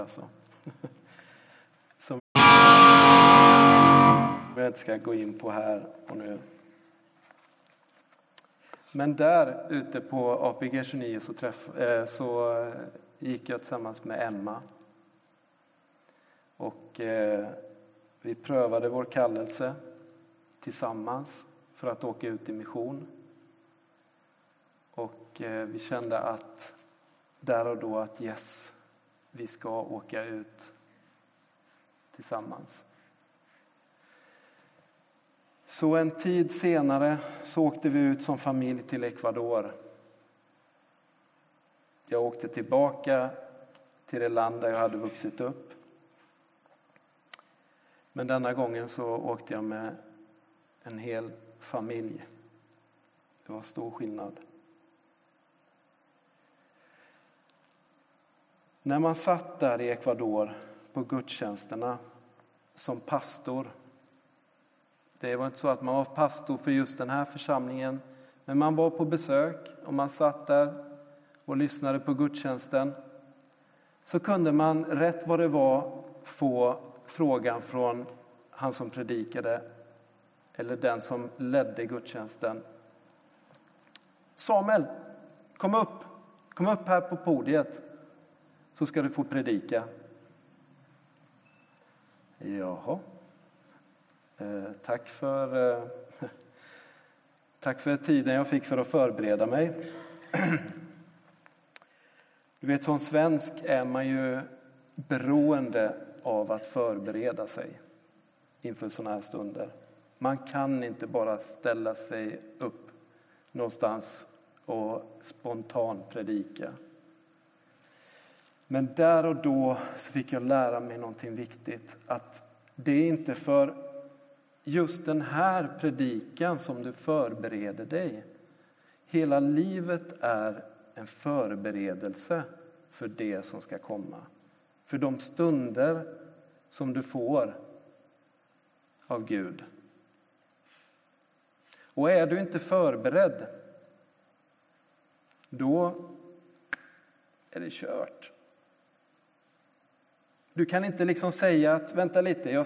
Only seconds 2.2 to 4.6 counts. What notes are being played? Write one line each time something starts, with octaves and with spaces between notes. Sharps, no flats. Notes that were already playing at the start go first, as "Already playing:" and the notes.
C#3 A#3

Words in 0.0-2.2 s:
alltså. Som